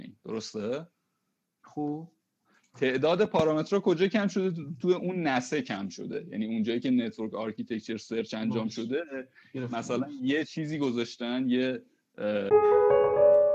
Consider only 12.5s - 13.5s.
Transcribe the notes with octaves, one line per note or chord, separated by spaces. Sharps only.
G#4
B4
C#5
C#5
D5